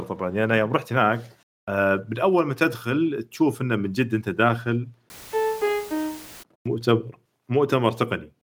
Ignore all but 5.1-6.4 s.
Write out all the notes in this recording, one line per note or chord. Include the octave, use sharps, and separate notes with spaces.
A4
G#4
D#4